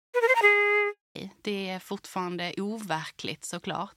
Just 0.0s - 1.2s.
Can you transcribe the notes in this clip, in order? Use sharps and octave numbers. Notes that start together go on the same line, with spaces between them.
B4
A#4
C5
A#5
G#4